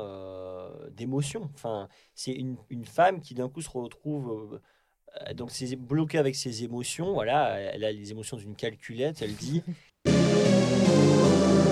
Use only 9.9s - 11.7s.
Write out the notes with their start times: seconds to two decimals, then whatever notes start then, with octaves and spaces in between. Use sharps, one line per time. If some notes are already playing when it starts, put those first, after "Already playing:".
10.05 E2 C#3 F3 G#3 D5
10.45 E2 B2 G3 C#5
10.85 G2 D3 F3 G#3 C5
11.24 F2 C#3 E3 G3 D5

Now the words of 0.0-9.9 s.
euh, d'émotion. Enfin, c'est une, une femme qui d'un coup se retrouve. Euh, donc, c'est bloquée avec ses émotions. Voilà, elle a les émotions d'une calculette, elle dit.